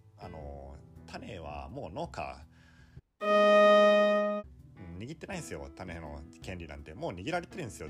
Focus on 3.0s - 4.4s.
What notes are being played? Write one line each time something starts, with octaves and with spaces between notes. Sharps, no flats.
G#3 D#5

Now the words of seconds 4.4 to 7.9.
握ってないんですよ。種の権利なんて。もう握られてるんですよ。